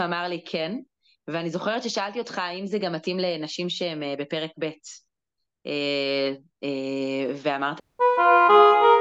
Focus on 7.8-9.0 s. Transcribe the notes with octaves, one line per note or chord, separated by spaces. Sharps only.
B4
F4
G#4
A#4